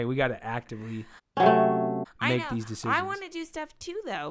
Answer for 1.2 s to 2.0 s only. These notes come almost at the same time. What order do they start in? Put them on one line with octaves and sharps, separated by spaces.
C#4 F#3 C3 A3